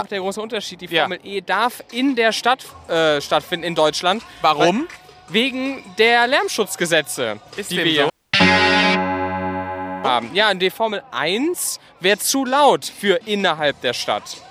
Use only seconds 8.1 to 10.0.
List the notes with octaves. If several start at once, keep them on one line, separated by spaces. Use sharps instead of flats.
G3
F#2 G#3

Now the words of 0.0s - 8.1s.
auch der große Unterschied. Die Ja. Formel E darf in der Stadt äh, stattfinden, in Deutschland. Warum? Wegen der Lärmschutzgesetze, Ist die wir hier so?